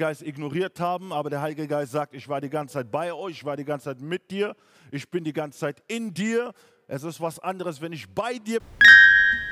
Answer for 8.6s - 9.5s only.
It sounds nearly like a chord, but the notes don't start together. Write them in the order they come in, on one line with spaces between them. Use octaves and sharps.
G#6 A#6 G6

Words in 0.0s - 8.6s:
Geist ignoriert haben, aber der Heilige Geist sagt, ich war die ganze Zeit bei euch, ich war die ganze Zeit mit dir, ich bin die ganze Zeit in dir. Es ist was anderes, wenn ich bei dir